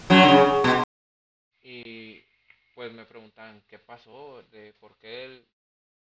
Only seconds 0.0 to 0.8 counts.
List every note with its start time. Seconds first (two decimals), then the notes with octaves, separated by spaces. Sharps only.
0.10 F#2 F#3
0.23 D3
0.28 C#3
0.64 B2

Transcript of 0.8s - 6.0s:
Y pues me preguntaban qué pasó, de por qué él,